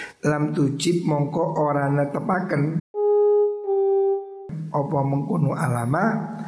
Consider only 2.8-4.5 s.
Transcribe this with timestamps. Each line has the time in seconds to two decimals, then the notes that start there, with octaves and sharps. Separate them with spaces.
2.95 G#4
3.66 G4